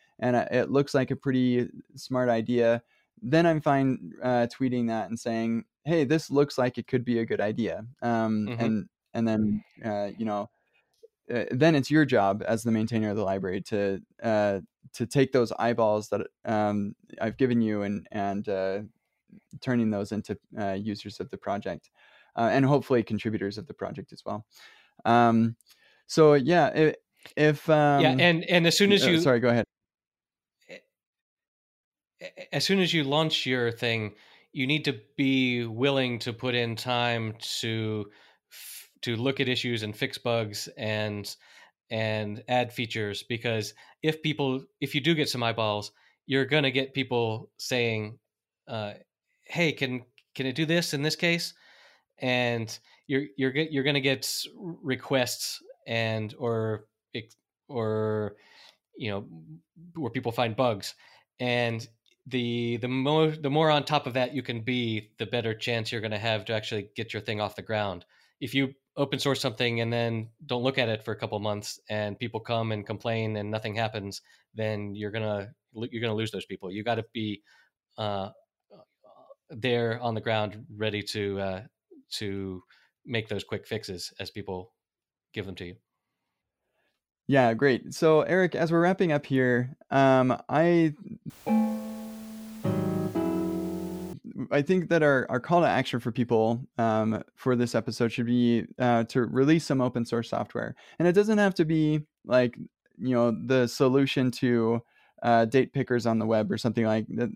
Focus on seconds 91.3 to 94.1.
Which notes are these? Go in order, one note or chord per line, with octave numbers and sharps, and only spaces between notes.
A3 C5 G5 G#5
G#2 D#3 F#3 G3
F2 F#3 E4 G#4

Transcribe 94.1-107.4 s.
I think that our, our call to action for people um, for this episode should be uh, to release some open source software, and it doesn't have to be like you know the solution to uh, date pickers on the web or something like that.